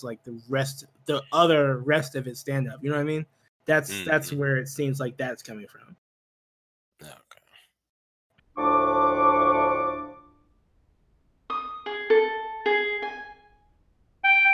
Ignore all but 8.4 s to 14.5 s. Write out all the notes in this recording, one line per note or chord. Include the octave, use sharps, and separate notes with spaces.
D2 A2 F3 D4 C#6 D6
D#6
G#4
A4
G#4
G#5
G5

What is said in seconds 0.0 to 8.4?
like the rest the other rest of his stand up you know what i mean that's that's Mhm. where it seems like that's coming from Okay.